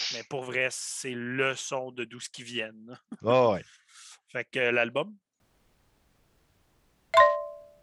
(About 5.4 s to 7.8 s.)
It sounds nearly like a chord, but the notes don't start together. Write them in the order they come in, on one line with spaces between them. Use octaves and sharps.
E5 C6 D5